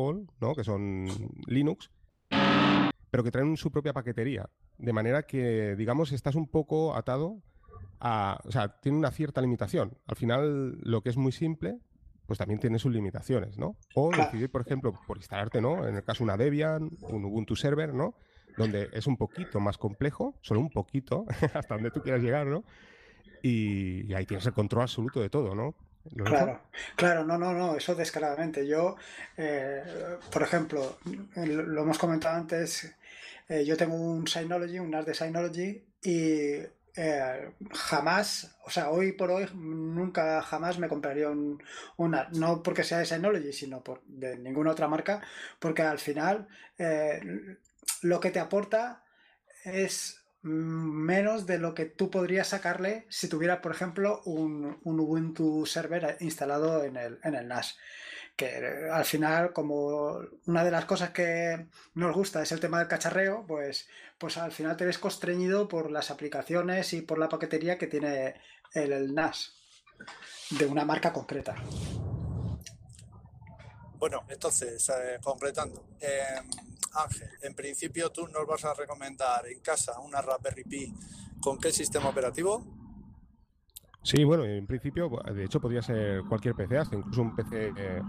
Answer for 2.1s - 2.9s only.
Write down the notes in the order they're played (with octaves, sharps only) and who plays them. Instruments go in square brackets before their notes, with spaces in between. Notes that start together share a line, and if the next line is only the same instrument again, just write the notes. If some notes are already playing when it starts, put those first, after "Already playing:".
[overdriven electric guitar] G2 C#3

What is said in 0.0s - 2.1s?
¿no? Que son Linux,